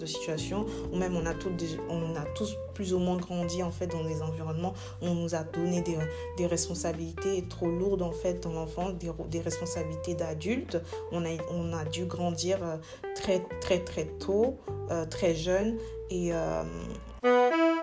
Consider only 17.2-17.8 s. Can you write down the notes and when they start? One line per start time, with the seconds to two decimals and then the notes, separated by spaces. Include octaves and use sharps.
17.24 B3
17.50 E4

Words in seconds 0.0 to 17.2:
de situation, ou même on a, tous, on a tous plus ou moins grandi en fait dans des environnements où on nous a donné des, des responsabilités trop lourdes en fait dans l'enfance, des, des responsabilités d'adulte. On a, on a dû grandir euh, très très très tôt, très jeune et